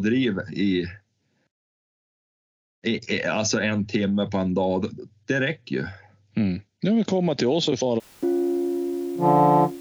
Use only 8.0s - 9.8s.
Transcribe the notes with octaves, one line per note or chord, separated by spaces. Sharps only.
C#4 F4
D3 F3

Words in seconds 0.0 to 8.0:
driver i, i, i alltså en timme på en dag, det räcker ju. Mm. Ja, men komma till oss och fara